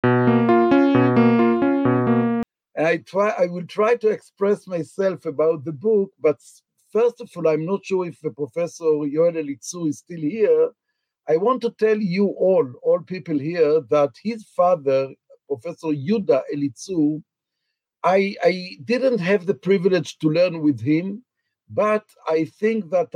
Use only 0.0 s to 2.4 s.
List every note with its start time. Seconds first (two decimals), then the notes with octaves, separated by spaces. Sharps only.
0.04 B2
0.27 A#3
0.49 F4
0.71 C#4
0.95 B2
1.16 A#3
1.39 F4
1.62 C#4
1.85 B2
2.07 A#3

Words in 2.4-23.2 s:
And I try I will try to express myself about the book, but first of all, I'm not sure if Professor Yoel Elitzur is still here I want to tell you all, all people here, that his father, Professor Yuda Elitzur, I, I didn't have the privilege to learn with him, but I think that